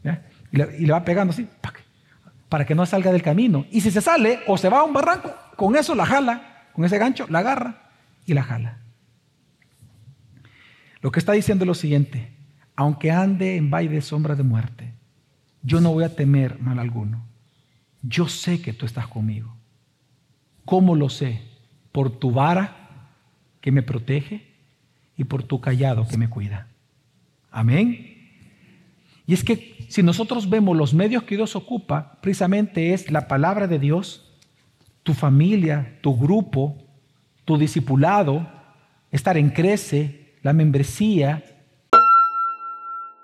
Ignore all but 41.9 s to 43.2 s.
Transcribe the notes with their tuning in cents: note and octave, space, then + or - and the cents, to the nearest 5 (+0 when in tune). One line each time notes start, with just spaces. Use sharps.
E6 +45